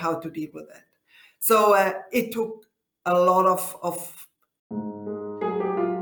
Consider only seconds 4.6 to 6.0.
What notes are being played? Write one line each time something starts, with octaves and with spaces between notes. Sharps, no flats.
G#2
G#3
F#3 G#4
G4
F#3 F4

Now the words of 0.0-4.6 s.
how to deal with that. So uh, it took a lot of of